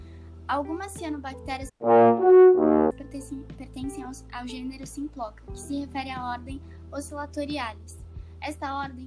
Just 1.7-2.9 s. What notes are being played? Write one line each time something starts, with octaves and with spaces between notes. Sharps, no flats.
A#2
F#4
D#2